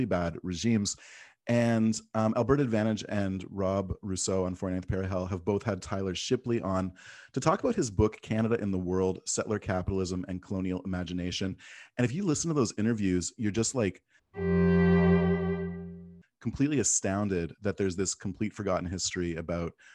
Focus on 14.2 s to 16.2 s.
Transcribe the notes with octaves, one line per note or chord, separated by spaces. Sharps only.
F2 G4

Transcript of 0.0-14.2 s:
bad regimes. And um, Alberta Advantage and Rob Rousseau on 49th Parallel have both had Tyler Shipley on to talk about his book, Canada in the World Settler Capitalism and Colonial Imagination. And if you listen to those interviews, you're just like